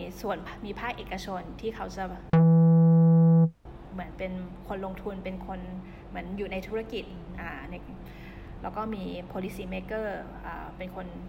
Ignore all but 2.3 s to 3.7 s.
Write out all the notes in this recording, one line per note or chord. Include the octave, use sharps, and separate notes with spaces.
E3